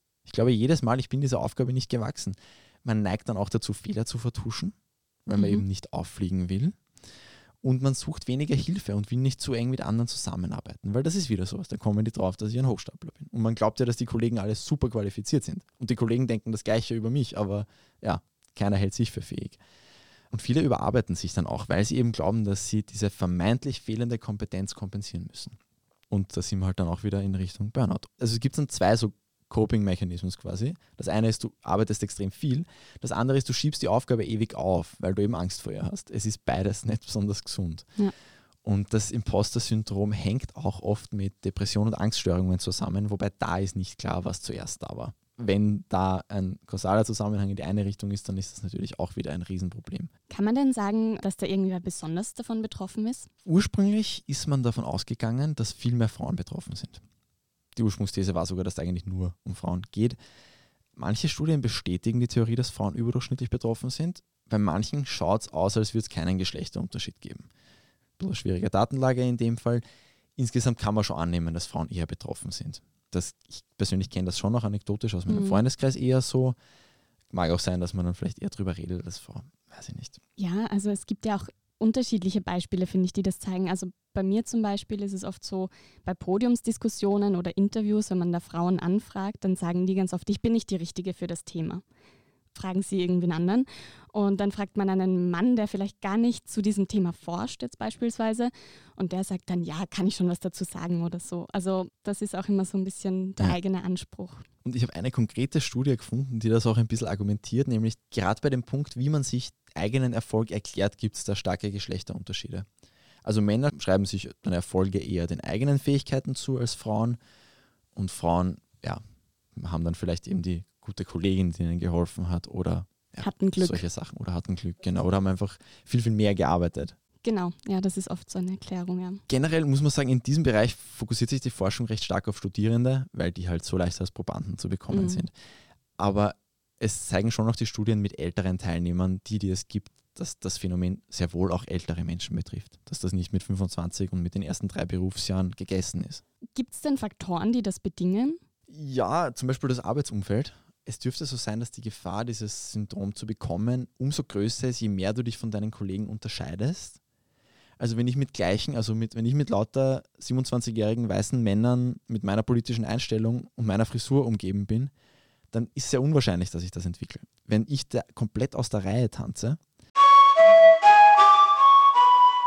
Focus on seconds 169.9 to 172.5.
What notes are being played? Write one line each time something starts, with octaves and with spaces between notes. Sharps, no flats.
C#6
E5
G#5
D6
C#6
B5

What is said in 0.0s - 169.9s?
Ich glaube jedes Mal, ich bin dieser Aufgabe nicht gewachsen. Man neigt dann auch dazu, Fehler zu vertuschen, weil man Mhm. eben nicht auffliegen will. Und man sucht weniger Hilfe und will nicht zu eng mit anderen zusammenarbeiten, weil das ist wieder sowas. Da kommen die drauf, dass ich ein Hochstapler bin. Und man glaubt ja, dass die Kollegen alle super qualifiziert sind. Und die Kollegen denken das Gleiche über mich, aber ja, keiner hält sich für fähig. Und viele überarbeiten sich dann auch, weil sie eben glauben, dass sie diese vermeintlich fehlende Kompetenz kompensieren müssen. Und da sind wir halt dann auch wieder in Richtung Burnout. Also es gibt dann zwei so Coping-Mechanismus quasi. Das eine ist, du arbeitest extrem viel. Das andere ist, du schiebst die Aufgabe ewig auf, weil du eben Angst vor ihr hast. Es ist beides nicht besonders gesund. Ja. Und das Imposter-Syndrom hängt auch oft mit Depression und Angststörungen zusammen, wobei da ist nicht klar, was zuerst da war. Wenn da ein kausaler Zusammenhang in die eine Richtung ist, dann ist das natürlich auch wieder ein Riesenproblem. Kann man denn sagen, dass da irgendwer besonders davon betroffen ist? Ursprünglich ist man davon ausgegangen, dass viel mehr Frauen betroffen sind. Die Ursprungsthese war sogar, dass es eigentlich nur um Frauen geht. Manche Studien bestätigen die Theorie, dass Frauen überdurchschnittlich betroffen sind. Bei manchen schaut es aus, als würde es keinen Geschlechterunterschied geben. Ein bisschen schwierige Datenlage in dem Fall. Insgesamt kann man schon annehmen, dass Frauen eher betroffen sind. Das, ich persönlich kenne das schon noch anekdotisch aus meinem Mhm. Freundeskreis eher so. Mag auch sein, dass man dann vielleicht eher drüber redet als Frau. Weiß ich nicht. Ja, also es gibt ja auch unterschiedliche Beispiele, finde ich, die das zeigen. Also bei mir zum Beispiel ist es oft so, bei Podiumsdiskussionen oder Interviews, wenn man da Frauen anfragt, dann sagen die ganz oft, ich bin nicht die Richtige für das Thema. Fragen sie irgendwen anderen. Und dann fragt man einen Mann, der vielleicht gar nicht zu diesem Thema forscht, jetzt beispielsweise, und der sagt dann, ja, kann ich schon was dazu sagen oder so. Also das ist auch immer so ein bisschen der Ja. eigene Anspruch. Und ich habe eine konkrete Studie gefunden, die das auch ein bisschen argumentiert, nämlich gerade bei dem Punkt, wie man sich eigenen Erfolg erklärt, gibt es da starke Geschlechterunterschiede. Also Männer schreiben sich dann Erfolge eher den eigenen Fähigkeiten zu als Frauen und Frauen, ja, haben dann vielleicht eben die gute Kollegin, die ihnen geholfen hat oder ja, Hatten Glück. solche Sachen oder hatten Glück, genau, oder haben einfach viel, viel mehr gearbeitet. Genau, ja, das ist oft so eine Erklärung, ja. Generell muss man sagen, in diesem Bereich fokussiert sich die Forschung recht stark auf Studierende, weil die halt so leicht als Probanden zu bekommen Mhm. sind. Aber es zeigen schon auch die Studien mit älteren Teilnehmern, die, die es gibt, dass das Phänomen sehr wohl auch ältere Menschen betrifft, dass das nicht mit 25 und mit den ersten drei Berufsjahren gegessen ist. Gibt es denn Faktoren, die das bedingen? Ja, zum Beispiel das Arbeitsumfeld. Es dürfte so sein, dass die Gefahr, dieses Syndrom zu bekommen, umso größer ist, je mehr du dich von deinen Kollegen unterscheidest. Also wenn ich mit gleichen, also mit, wenn ich mit lauter 27-jährigen weißen Männern mit meiner politischen Einstellung und meiner Frisur umgeben bin, dann ist es sehr unwahrscheinlich, dass ich das entwickle. Wenn ich da komplett aus der Reihe tanze,